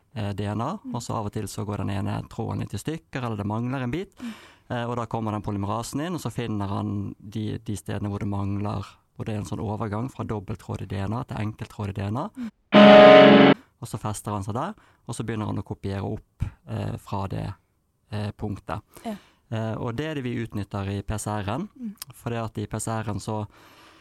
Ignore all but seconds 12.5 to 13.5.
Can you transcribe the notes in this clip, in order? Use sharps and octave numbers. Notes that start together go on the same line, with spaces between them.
C#3 F#3 G#3 A3 D4 F#4